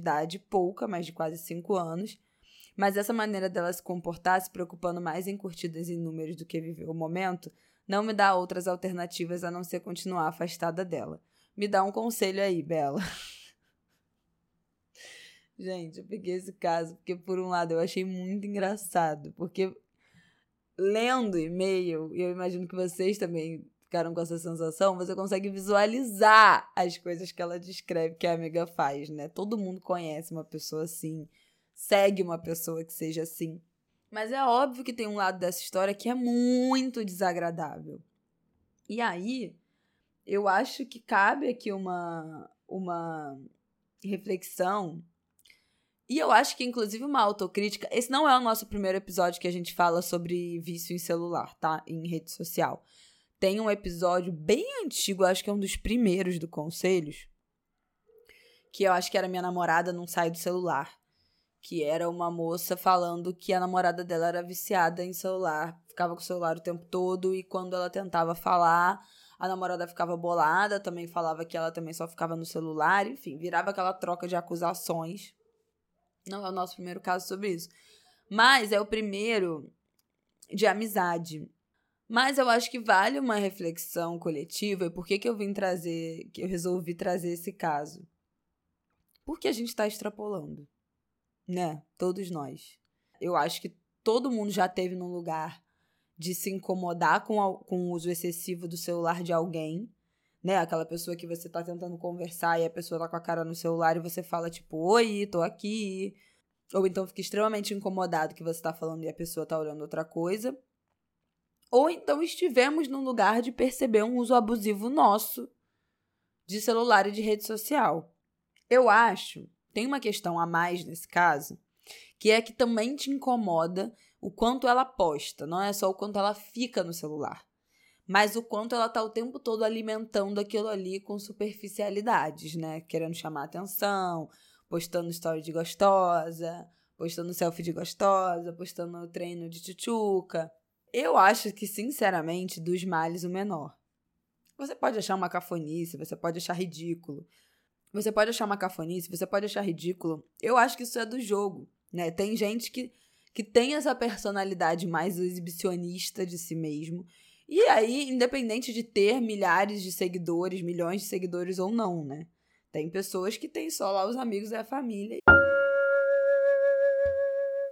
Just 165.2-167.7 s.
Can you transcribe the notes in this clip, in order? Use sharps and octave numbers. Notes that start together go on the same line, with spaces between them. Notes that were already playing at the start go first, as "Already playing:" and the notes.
C#5 F6